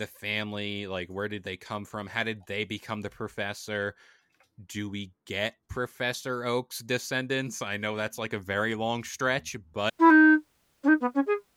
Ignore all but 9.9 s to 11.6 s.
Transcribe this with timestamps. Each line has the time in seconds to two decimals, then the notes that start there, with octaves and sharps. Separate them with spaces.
9.99 E4
10.10 D#4
10.83 C#4
10.88 D#4
11.01 B3
11.14 C#4
11.27 G#4